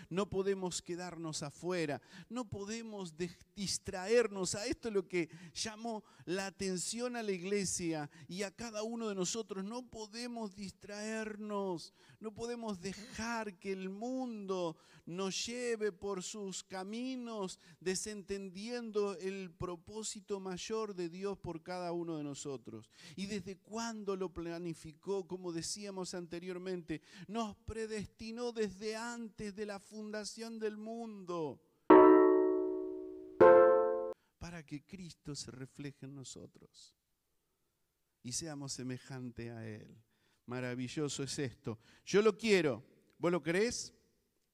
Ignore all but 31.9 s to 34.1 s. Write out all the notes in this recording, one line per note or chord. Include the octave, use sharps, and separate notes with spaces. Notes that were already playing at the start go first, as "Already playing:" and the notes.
Already playing: D#4 F#4 A4 C#5 B5
F4 A4 C5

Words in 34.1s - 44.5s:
para que Cristo se refleje en nosotros y seamos semejantes a Él. Maravilloso es esto. Yo lo quiero. ¿Vos lo crees?